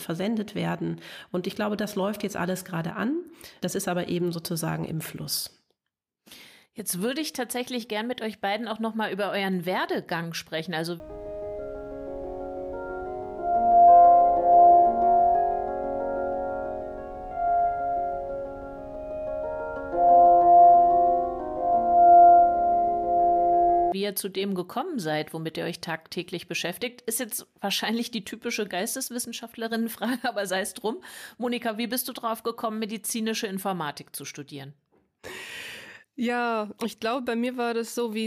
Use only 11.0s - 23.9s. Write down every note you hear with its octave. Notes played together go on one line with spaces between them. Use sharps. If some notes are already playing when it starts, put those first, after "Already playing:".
Already playing: D#4 D#5
G#4
D#5
G#4
C#4
C#4
C#4
F#3
F#3
C#4
F#3
A#4
F#4
G#3
G#3
F4
A#3
A#3
C5
C#4
G#3
F3
G#3
F#3
A#3
F#3
F#3
G#4
D#5
C#4
C#4
A#4
F#4
F#4
D#5
F#4
F#4
C#5
C#5
F5
G#4
F5
C#4
F#3
C#4
C#4
C#4
C#4
D#5
D#5
D#5
C#4
A#4
A#4
C#4
F3
C4
C4
F3
F#4
C4
F#4
C4
F#4
D#4
F3
A#3
F4
F4
C#4
F4
G#3
G#3
G#3
F3
G#4
F3
G#4
G#4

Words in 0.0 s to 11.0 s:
versendet werden. Und ich glaube, das läuft jetzt alles gerade an. Das ist aber eben sozusagen im Fluss. Jetzt würde ich tatsächlich gern mit euch beiden auch nochmal über euren Werdegang sprechen, also